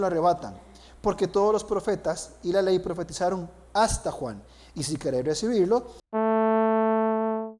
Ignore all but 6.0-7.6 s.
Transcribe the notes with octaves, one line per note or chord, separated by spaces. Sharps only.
A3